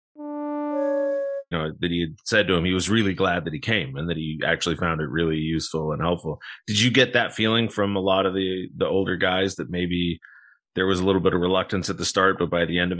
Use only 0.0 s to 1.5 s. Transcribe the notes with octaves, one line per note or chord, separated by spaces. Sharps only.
D4
C#5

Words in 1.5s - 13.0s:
know, that he had said to him he was really glad that he came and that he actually found it really useful and helpful. Did you get that feeling from a lot of the the older guys that maybe there was a little bit of reluctance at the start, but by the end of